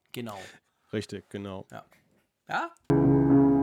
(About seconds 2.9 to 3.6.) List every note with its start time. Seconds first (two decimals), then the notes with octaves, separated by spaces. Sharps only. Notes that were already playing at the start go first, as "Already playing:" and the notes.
Already playing: C#2 C#3 E3
3.04 C#2
3.30 C#3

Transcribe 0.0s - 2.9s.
Genau. Richtig, genau. Ja. ja.